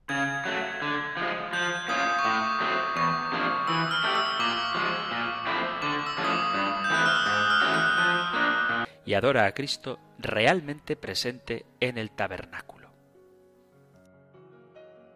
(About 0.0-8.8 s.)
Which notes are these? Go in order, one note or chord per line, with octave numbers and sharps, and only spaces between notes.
C#3 G#6
F#3 A3
D3
F3 G#3
F3 G6
A#3 C#4 F4 D#6
C#6
A2 D6
F#3 A3 C4
E2 C#6
C3 F3 A#3 D4
E3 E6
F6
A3 D4 G4
E6
A#2 D6
F3 G#3
A#2
F3 A3 C4 E4
D3 D6
E6
F3 A3 C#4 E4
D#6
D6
G2
G6
E3 A3 C4 E4 F#6
F6
E6
G#2 D#6
F6
E3 A3 C#4 F#4
F#6
F3 F#6
A#3 D4
A#2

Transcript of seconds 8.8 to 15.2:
y adora a Cristo realmente presente en el tabernáculo.